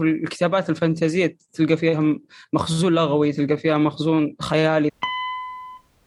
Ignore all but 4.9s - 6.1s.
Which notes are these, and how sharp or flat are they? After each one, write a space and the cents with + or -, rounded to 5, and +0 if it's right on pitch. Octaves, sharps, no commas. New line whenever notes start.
B5 +40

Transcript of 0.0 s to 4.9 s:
الكتابات الفانتازية تلقى فيها مخزون لغوي تلقى فيها مخزون خيالي